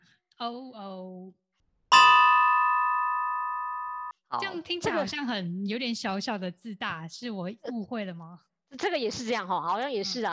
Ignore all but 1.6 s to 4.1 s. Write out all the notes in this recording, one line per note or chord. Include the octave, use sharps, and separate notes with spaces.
B5 C6 D#6 A6 E7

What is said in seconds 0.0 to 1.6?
哦哦，